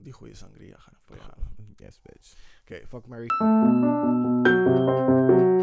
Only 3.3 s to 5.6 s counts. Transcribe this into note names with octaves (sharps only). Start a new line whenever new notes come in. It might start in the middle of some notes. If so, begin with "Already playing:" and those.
Already playing: E6
A3
B2
D4
B2
B2
F#3 G6
C3
C4
C3
F#3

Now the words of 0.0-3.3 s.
die goede sangria gaan voor je halen. Yes, bitch. Oké, fuck Mary